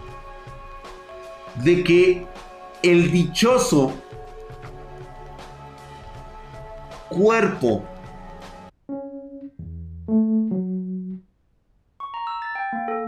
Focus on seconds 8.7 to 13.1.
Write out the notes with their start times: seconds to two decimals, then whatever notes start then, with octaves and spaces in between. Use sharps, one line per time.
8.89 C#4
9.59 E2
10.08 A3
10.51 F#3
12.00 C#6
12.14 A#5
12.27 E6
12.42 A6
12.55 G5
12.73 A#3
12.88 A4